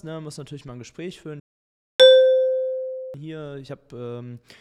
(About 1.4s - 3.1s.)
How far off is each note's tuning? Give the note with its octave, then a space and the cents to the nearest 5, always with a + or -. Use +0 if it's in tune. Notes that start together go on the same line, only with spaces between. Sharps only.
C5 -15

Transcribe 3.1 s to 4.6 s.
Hier, ich habe